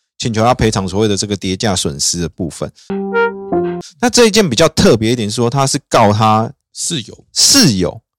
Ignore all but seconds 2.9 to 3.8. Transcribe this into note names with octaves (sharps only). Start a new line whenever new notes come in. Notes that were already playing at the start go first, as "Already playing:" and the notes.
Already playing: G3 G4
A#4
F3 F4